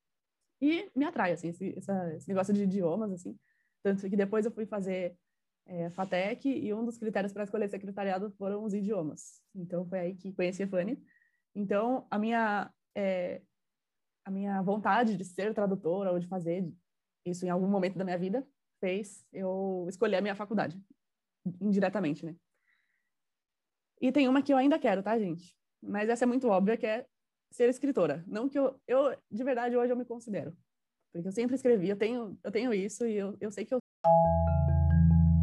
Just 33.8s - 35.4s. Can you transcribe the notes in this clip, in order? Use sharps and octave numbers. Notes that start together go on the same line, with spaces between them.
E3 E5 G#5
E2
C#3
E2
E3
E2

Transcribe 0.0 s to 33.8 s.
E me atrai, assim, esse, esse negócio de idiomas, assim. Tanto que depois eu fui fazer é, FATEC e um dos critérios para escolher secretariado foram os idiomas. Então foi aí que conheci a Fanny. Então a minha é, a minha vontade de ser tradutora ou de fazer isso em algum momento da minha vida fez eu escolher a minha faculdade indiretamente, né? E tem uma que eu ainda quero, tá, gente? Mas essa é muito óbvia, que é ser escritora. Não que eu, eu de verdade hoje eu me considero. Porque eu sempre escrevi, eu tenho, eu tenho isso e eu, eu sei que eu